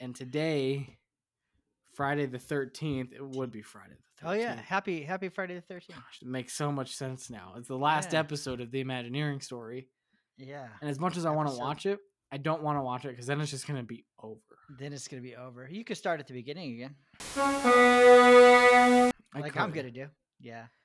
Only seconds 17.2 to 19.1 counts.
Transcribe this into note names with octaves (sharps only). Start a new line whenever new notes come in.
C#4
B3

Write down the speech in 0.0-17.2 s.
And today, Friday the thirteenth, it would be Friday the 13th. Oh yeah, happy Happy Friday the Thirteenth. It makes so much sense now. It's the last Yeah. episode of the Imagineering story, Yeah. and as much as I want to watch it, I don't want to watch it because then it's just gonna be over. Then it's gonna be over. You could start at the beginning again,